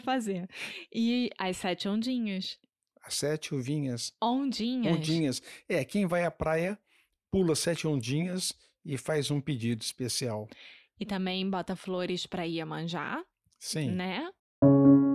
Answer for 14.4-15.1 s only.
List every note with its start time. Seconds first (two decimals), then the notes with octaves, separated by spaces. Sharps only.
14.62 C#3 C#5
14.85 C#4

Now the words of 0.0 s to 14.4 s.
fazer. E as sete ondinhas. As sete uvinhas, Ondinhas. ondinhas. É, quem vai à praia pula sete ondinhas e faz um pedido especial. E também bota flores para Iemanjá, Sim. né?